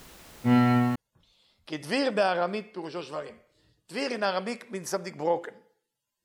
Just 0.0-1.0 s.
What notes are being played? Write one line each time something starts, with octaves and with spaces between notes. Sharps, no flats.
B2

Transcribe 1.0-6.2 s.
כי דביר בארמית פירושו שברים. דביר in Arabic means something broken.